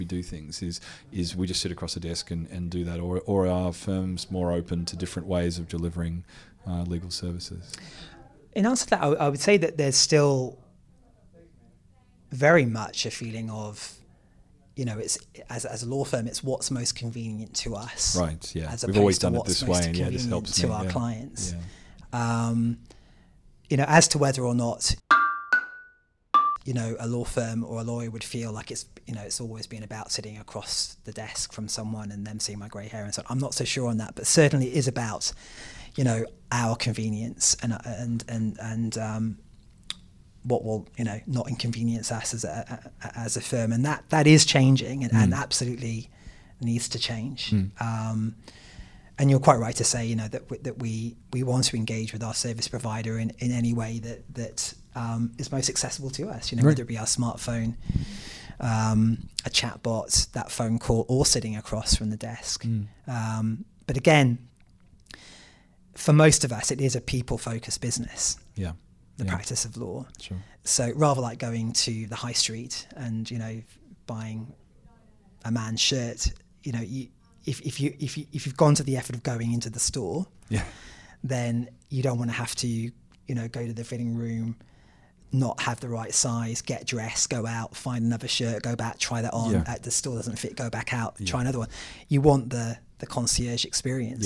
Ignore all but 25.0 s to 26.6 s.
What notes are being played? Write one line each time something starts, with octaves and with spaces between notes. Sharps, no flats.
D6 F6 G6
F#6
D6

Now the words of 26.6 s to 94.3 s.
you know a law firm or a lawyer would feel like it's you know it's always been about sitting across the desk from someone and them seeing my grey hair and so on. I'm not so sure on that, but certainly it is about you know our convenience and and and and um, what will you know not inconvenience us as a, a as a firm, and that that is changing and, and absolutely needs to change. Um, and you're quite right to say, you know, that we, that we we want to engage with our service provider in, in any way that that um, is most accessible to us. You know, Right. whether it be our smartphone, um, a chatbot, that phone call, or sitting across from the desk. Um, but again, for most of us, it is a people-focused business. Yeah. The yeah. practice of law. Sure. So rather like going to the high street and you know buying a man's shirt, you know, you, if if you if you if you've gone to the effort of going into the store, Yeah. then you don't want to have to you know go to the fitting room, not have the right size, get dressed, go out, find another shirt, go back, try that on. Yeah. At the store doesn't fit, go back out, try another one. You want the the concierge experience,